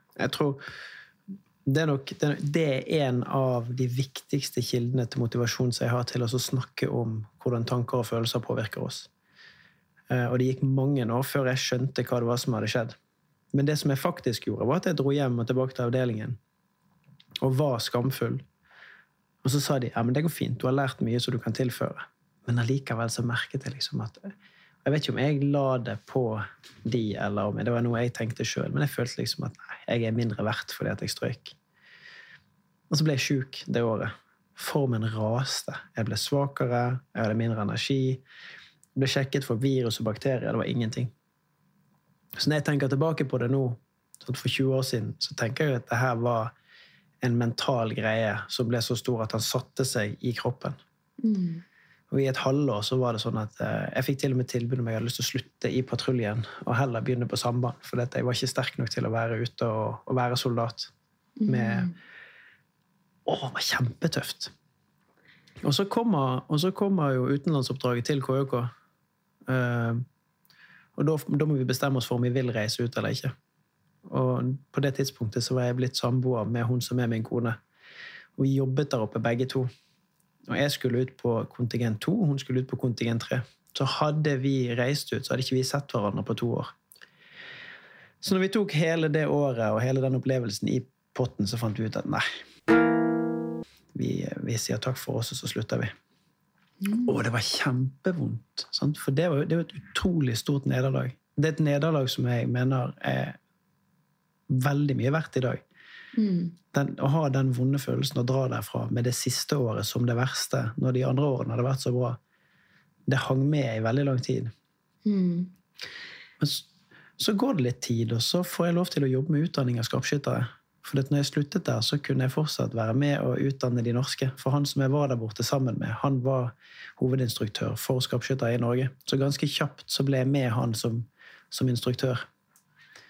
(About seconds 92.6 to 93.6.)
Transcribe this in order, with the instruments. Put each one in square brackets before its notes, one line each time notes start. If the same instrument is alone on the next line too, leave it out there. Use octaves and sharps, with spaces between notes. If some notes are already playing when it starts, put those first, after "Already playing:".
[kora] E3 A#3 A#4